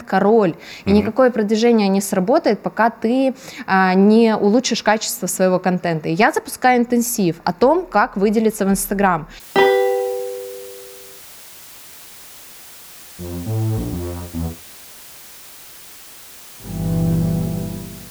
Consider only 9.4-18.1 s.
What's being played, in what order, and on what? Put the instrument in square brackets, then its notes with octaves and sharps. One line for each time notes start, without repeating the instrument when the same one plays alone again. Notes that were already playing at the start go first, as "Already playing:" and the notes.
[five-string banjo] G4 B4
[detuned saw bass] F2
A2
A#1
F2
E2
[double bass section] G1 A#2 E3 G3